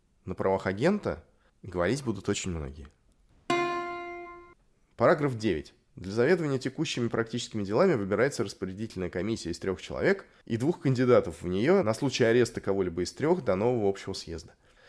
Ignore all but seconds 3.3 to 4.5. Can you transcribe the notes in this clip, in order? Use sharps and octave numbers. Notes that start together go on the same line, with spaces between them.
F4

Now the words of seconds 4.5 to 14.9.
Параграф 9. Для заведования текущими практическими делами выбирается распорядительная комиссия из трех человек и двух кандидатов в нее на случай ареста кого-либо из трех до нового общего съезда.